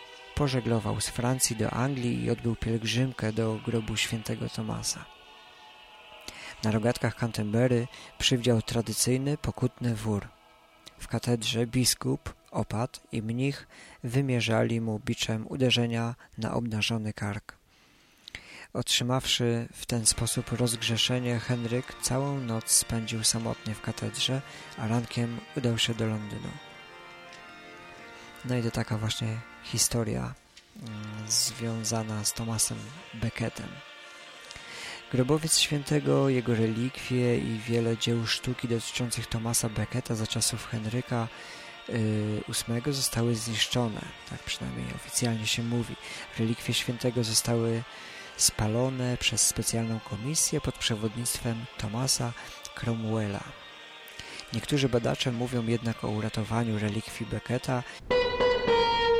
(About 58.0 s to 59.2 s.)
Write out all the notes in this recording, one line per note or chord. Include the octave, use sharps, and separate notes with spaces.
B4
B4
A#4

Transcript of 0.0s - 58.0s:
pożeglował z Francji do Anglii i odbył pielgrzymkę do grobu świętego Tomasa. Na rogatkach Canterbury przywdział tradycyjny, pokutny wór. W katedrze biskup, opat i mnich wymierzali mu biczem uderzenia na obnażony kark. Otrzymawszy w ten sposób rozgrzeszenie, Henryk całą noc spędził samotnie w katedrze, a rankiem udał się do Londynu. No i to taka właśnie historia mm, związana z Thomasem Beckettem. Grobowiec świętego, jego relikwie i wiele dzieł sztuki dotyczących Thomasa Becketa za czasów Henryka VIII y, zostały zniszczone, tak przynajmniej oficjalnie się mówi. Relikwie świętego zostały spalone przez specjalną komisję pod przewodnictwem Thomasa Cromwella. Niektórzy badacze mówią jednak o uratowaniu relikwii Becketa,